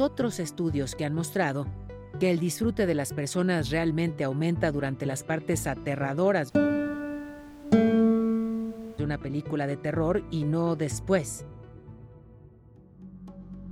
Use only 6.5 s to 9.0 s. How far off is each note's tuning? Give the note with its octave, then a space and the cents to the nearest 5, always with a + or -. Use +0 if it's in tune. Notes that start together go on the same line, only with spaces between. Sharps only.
D4 -10
A3 +35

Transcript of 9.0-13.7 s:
de una película de terror y no después?